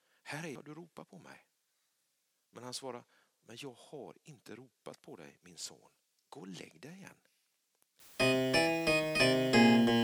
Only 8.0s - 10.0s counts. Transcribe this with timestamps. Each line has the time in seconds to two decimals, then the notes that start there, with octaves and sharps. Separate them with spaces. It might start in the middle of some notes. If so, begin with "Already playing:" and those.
8.20 C3 D#5
8.54 E3 D5
8.87 D#3 D#5
9.15 D#5
9.20 C3 D5
9.53 A#2 G#4
9.87 A#2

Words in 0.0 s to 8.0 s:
här är jag, du ropar på mig. Men han svarade, men jag har inte ropat på dig min son. Gå och lägg dig igen.